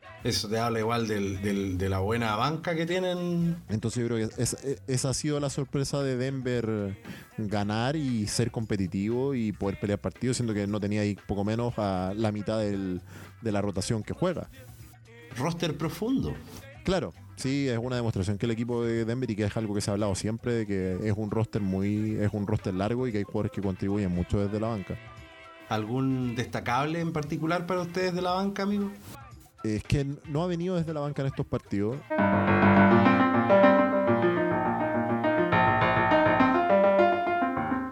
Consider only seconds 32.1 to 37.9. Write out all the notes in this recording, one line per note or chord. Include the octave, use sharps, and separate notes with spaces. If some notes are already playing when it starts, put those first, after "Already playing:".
Already playing: D#4
G2
G1
G1
G2
G2
A#2
C4
C4
A#2
G3
C4
C4
G3
A#2
F3
D#4
A#1
A#2
D#4
A#2
A#2
D#4
F3
A#1
A#1
A#1
A#1
D#4
A#1
C4
F4
G3
G3
F4
F4
F4
C4
D#2
C4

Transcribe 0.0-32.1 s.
Eso te habla igual del- del- de la buena banca que tienen. Entonces yo creo que es- es- esa ha sido la sorpresa de Denver ganar y ser competitivo y poder pelear partidos, siendo que no tenía ahí poco menos a la mitad del- de la rotación que juega. Roster profundo. Claro, sí, es una demostración que el equipo de Denver y que es algo que se ha hablado siempre, de que es un roster muy, es un roster largo y que hay jugadores que contribuyen mucho desde la banca. ¿Algún destacable en particular para ustedes de la banca, amigo? Es que no ha venido desde la banca en estos partidos.